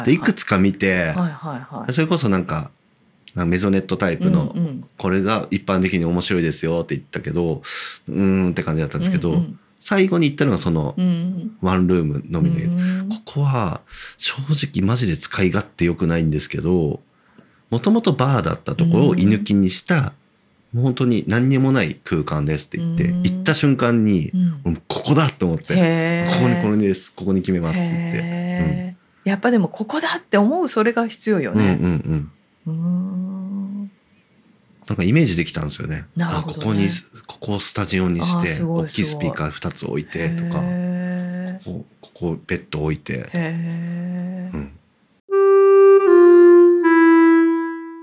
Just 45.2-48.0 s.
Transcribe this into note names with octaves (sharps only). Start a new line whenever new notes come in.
G4
G4
F4
E4